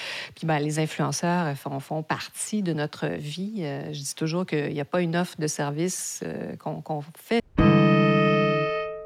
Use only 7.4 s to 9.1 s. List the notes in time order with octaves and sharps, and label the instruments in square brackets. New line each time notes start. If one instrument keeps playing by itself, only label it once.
[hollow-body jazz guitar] D3 [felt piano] E3 [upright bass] G3 G#3 [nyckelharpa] A4 D#5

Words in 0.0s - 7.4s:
Puis ben, les influenceurs font, font, partie de notre vie. Euh, je dis toujours qu'il n'y a pas une offre de service euh, qu'on fait